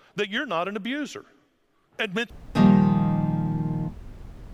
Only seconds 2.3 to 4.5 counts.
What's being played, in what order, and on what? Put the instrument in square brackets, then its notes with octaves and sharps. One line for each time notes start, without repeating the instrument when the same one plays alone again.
[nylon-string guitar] A#2 D#3 F3 G3 A#3 D#4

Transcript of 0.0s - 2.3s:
that you're not an abuser. Admit